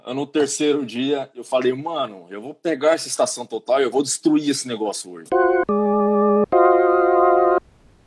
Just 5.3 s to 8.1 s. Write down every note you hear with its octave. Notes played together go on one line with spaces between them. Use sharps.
F4 F#4 C5 F#5
G#3 G#4 D5
F4 F#4 C5 D#5 F5